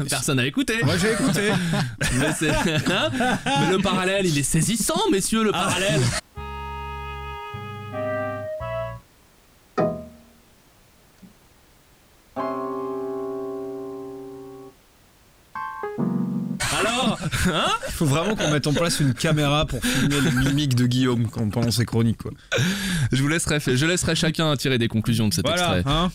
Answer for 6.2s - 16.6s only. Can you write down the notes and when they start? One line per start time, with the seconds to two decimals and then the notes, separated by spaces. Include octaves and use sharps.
6.37 C#2 C#3 G#4 A#5
7.53 G#2 C3 G3
7.92 B3 C4 G4 D#5
8.60 A#1 C#5 E5 B5
9.78 D#2 B2 E3 G#3 B3
12.36 C3 C#4 C6
15.55 A5 C6 C#6 G6
15.83 G#4
15.98 C#3 E3 F#3 G#3 A#3 B3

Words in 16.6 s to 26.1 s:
Alors hein Il faut vraiment qu'on mette en place une caméra pour filmer les mimiques de Guillaume quand- pendant ses chroniques, quoi. Je vous laisserai, je laisserai chacun tirer des conclusions de cet Voilà, extrait hein.